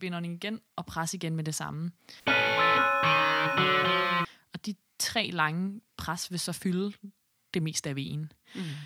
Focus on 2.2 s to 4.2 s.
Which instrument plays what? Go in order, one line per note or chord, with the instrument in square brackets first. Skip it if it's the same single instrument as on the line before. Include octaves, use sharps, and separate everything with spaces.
[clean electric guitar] C#4 [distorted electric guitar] A4 B4 [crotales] F#6 D#7
[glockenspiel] C6 E6 A6
[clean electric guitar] C#4 [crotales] F#6
[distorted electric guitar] D#3 [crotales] D6 D#7
[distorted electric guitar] D3 [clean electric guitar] F#3 [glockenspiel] E6
[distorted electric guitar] F3